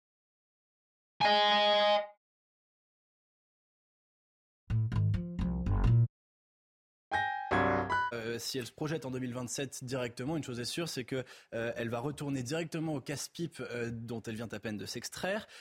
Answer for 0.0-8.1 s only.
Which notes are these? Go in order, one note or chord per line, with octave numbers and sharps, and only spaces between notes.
D#5 G#5
A2
G#2 D#3
F3
C2 F3
F#1
A#2 E4
G5 G#5 G6 A#6
C2 G2 F#3 C6 G#6
B5 F#6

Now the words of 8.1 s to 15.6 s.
Euh, si elle se projette en 2027 directement, une chose est sûre, c'est que euh, elle va retourner directement au casse-pipe euh, dont elle vient à peine de s'extraire.